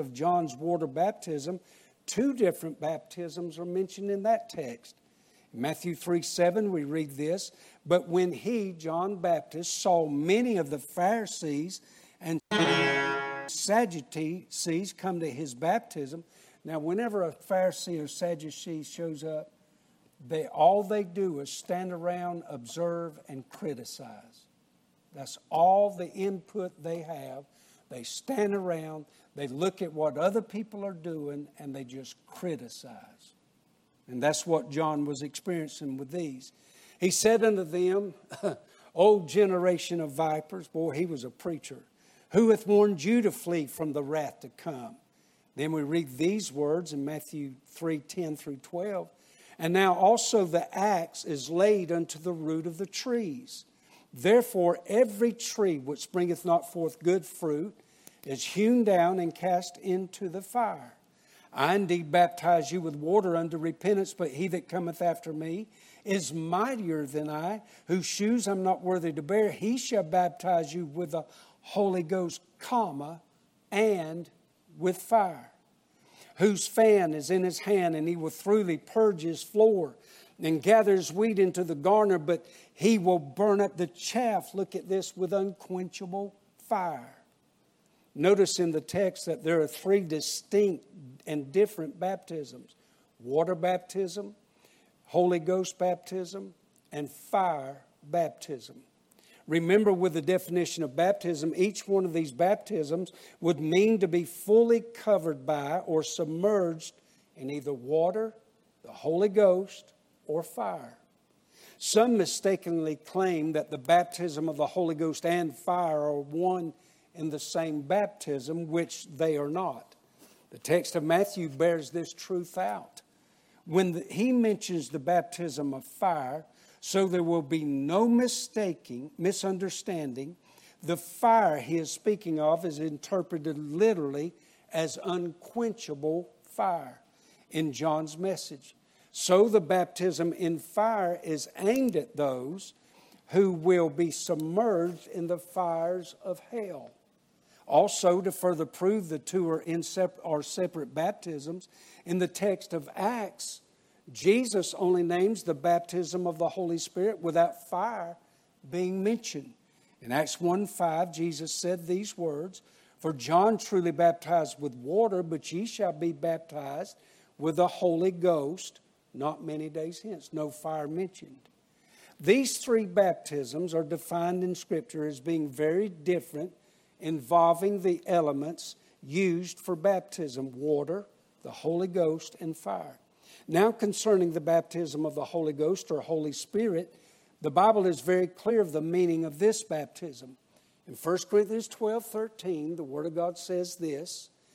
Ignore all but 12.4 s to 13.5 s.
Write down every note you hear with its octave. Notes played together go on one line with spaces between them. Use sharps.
G#3
E3
C#3